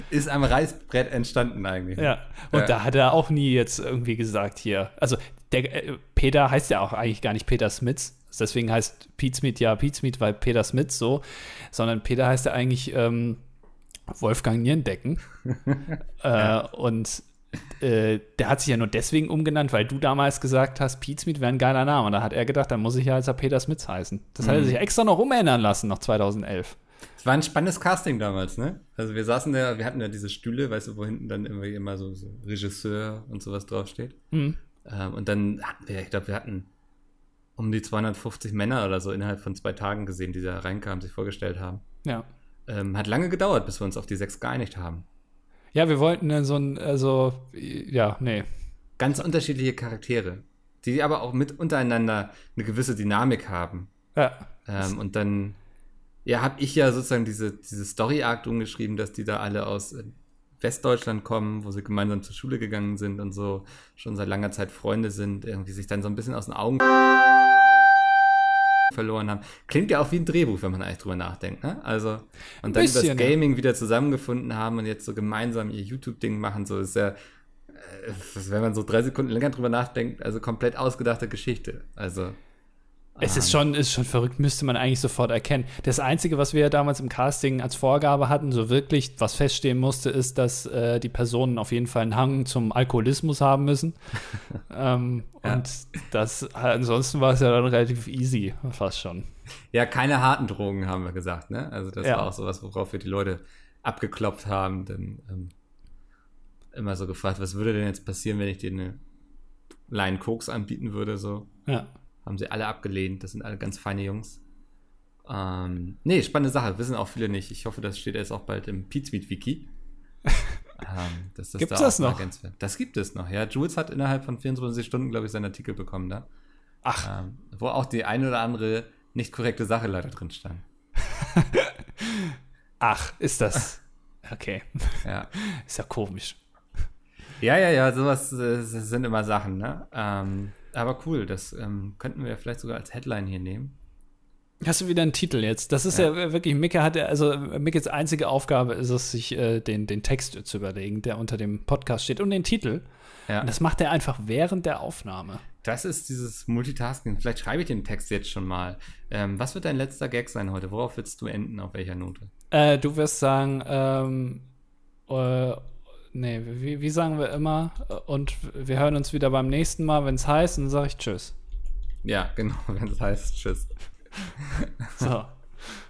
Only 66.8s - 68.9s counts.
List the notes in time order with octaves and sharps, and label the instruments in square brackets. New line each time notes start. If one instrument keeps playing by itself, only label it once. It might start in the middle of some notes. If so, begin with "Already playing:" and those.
Already playing: [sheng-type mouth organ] C4 G4 G5